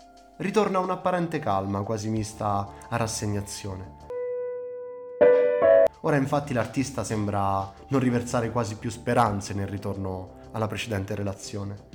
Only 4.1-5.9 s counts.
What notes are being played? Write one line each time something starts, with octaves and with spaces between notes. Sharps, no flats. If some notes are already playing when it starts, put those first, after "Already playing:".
Already playing: B4
B4 D5
C#5 E5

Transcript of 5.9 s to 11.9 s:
Ora infatti l'artista sembra non riversare quasi più speranze nel ritorno alla precedente relazione,